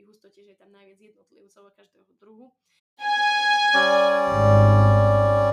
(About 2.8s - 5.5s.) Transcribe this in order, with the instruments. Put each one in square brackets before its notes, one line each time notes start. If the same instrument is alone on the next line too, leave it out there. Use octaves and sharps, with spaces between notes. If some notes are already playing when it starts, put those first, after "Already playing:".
[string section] G#5
[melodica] G3 C#4 D5
[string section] G#1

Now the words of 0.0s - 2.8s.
hustote, že je tam najviac jednotlivcov každého druhu.